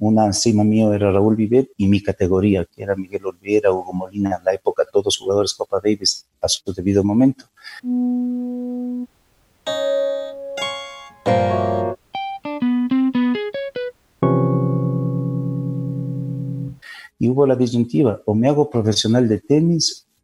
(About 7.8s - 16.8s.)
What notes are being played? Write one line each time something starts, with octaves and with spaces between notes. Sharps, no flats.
B3
C#4 D#4
F5 G#5 C6 C#6
G2 A#2 F3 A#3 B3
F#4 C#5 E5
G5
D4
B3
C4
B3
G#4
C#5
B4
C3 E3 F3 C#4 B4 C#6